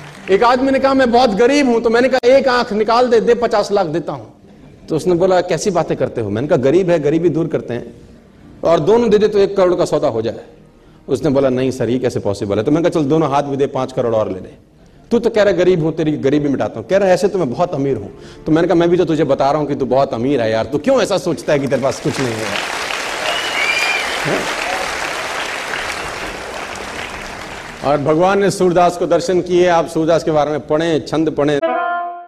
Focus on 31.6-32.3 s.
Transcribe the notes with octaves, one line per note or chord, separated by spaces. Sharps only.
E4
B3
F4